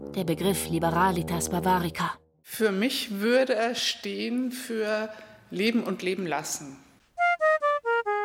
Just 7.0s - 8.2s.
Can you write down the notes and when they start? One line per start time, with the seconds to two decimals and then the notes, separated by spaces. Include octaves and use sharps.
7.18 F5
7.40 D#5
7.62 D5
7.85 A#4
8.06 G#4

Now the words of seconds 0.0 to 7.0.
Der Begriff Liberalitas Bavarica? Für mich würde er stehen für Leben und Leben lassen.